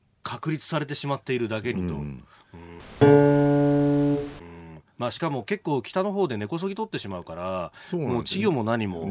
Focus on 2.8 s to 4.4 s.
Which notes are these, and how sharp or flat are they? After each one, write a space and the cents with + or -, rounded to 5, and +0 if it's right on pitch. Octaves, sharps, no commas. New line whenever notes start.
D3 -35